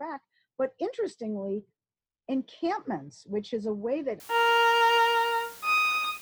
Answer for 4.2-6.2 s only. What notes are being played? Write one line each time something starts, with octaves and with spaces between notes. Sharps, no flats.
A#4
D#6